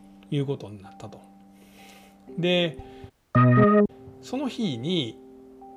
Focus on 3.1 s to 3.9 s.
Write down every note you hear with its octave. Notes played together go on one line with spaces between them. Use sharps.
B2 D#5
G#3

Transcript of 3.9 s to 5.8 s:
その日に